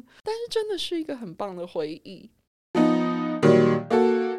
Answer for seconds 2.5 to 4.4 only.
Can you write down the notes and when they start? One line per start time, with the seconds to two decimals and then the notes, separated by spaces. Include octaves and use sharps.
2.75 F3 B3 D#4
3.42 A#2 D#3 F#3 G3
3.90 A#3 F#4 A4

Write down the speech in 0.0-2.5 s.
但是真的是一个很棒的回忆。